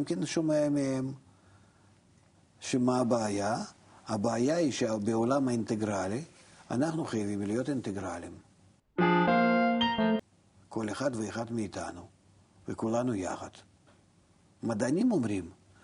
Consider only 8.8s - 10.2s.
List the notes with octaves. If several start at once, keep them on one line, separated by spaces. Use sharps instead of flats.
F3 D4 G#4
A#3 C5 F5
A#5 G7
F3 A3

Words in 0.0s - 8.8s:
כן שומע מהם שמה הבעיה? הבעיה היא שבעולם האינטגרלי אנחנו חייבים להיות אינטגרלים.